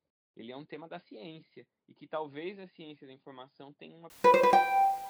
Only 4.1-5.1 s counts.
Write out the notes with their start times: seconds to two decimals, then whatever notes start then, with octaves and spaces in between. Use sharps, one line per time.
4.24 B4
4.34 C5
4.43 B4
4.53 G5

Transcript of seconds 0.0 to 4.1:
ele é um tema da ciência e que talvez a ciência da informação tenha uma